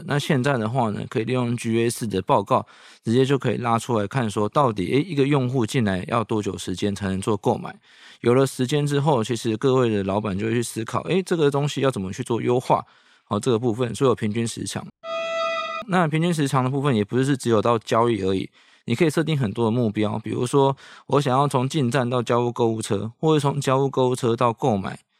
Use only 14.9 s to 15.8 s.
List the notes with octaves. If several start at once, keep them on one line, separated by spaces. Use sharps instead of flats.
E5 D#6